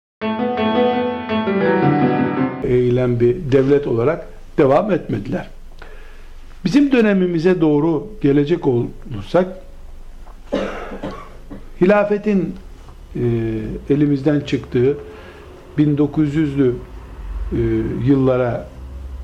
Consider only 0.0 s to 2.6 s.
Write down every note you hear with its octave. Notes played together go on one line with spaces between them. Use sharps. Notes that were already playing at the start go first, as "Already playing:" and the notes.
A3
B3
A3
B3
B3
A3
G3
E3
F#3
D3
B2
B2
C3